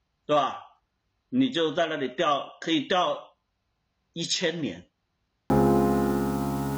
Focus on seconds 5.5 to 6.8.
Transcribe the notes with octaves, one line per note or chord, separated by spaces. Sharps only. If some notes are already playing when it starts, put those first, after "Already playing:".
Already playing: C#2 C#3 G#3 C4 F4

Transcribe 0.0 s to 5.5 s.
对吧？你就在那里吊，可以吊一千年、